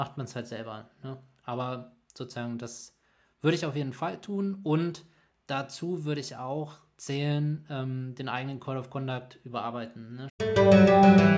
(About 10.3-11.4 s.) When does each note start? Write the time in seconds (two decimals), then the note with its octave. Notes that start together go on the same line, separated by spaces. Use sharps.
10.40 A3
10.56 G3
10.72 F#3
10.87 G3
11.03 F#3
11.18 E3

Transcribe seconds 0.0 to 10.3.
macht man es halt selber. Ne? Aber sozusagen, das würde ich auf jeden Fall tun. Und dazu würde ich auch zählen, ähm, den eigenen Code of Conduct überarbeiten. Ne?